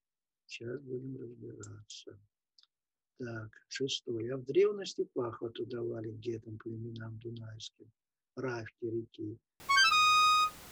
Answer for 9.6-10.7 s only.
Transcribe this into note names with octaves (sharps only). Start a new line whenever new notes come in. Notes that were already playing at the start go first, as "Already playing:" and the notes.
C#6
G6
E6
D#6